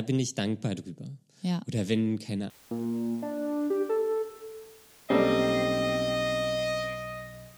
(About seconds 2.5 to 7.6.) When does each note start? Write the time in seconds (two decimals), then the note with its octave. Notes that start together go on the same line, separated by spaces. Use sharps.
2.71 A#2
3.22 D4
3.70 G4
3.89 A4
5.10 B1 G3 A#3 C4 C#4 A4 D#5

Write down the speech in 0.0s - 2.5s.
bin ich dankbar drüber. Ja. Oder wenn, keine